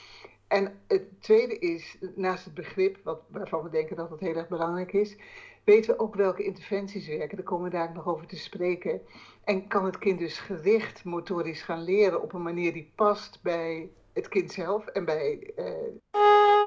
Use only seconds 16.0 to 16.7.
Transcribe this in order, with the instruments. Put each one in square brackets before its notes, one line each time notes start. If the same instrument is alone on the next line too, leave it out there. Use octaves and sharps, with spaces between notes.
[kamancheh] G#4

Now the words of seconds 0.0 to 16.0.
En het tweede is, naast het begrip, wat, waarvan we denken dat het heel erg belangrijk is, weten we ook welke interventies werken. Daar komen we daar nog over te spreken. En kan het kind dus gericht motorisch gaan leren op een manier die past bij het kind zelf en bij uh,